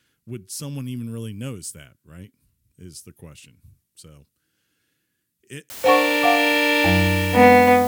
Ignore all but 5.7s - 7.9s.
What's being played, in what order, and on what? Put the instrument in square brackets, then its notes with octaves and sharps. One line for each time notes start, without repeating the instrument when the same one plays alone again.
[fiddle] D4 A#4 [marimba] C5 F#5 C#6
[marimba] F5 F#5 D6
F#2 F#3
[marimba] G#3 C4 [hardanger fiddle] B3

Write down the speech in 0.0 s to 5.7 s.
would someone even really notice that right is the question. So it,